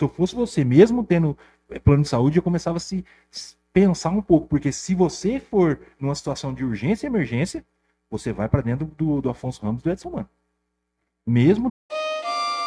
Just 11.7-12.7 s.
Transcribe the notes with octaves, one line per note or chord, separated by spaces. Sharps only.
D#5
F5 D6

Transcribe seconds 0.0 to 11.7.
eu fosse você, mesmo tendo eh, plano de saúde, eu começava a se, pensar um pouco, porque se você for numa situação de urgência e emergência, você vai pra dentro do, do Afonso Ramos do Edson Mano. Mesmo